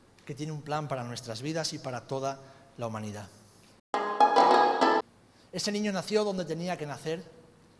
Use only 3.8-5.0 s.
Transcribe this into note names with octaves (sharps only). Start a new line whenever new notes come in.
G#3
G#5
F#3 G3 B4
F#4 G#4
E4 A4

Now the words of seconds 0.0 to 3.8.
que tiene un plan para nuestras vidas y para toda la humanidad.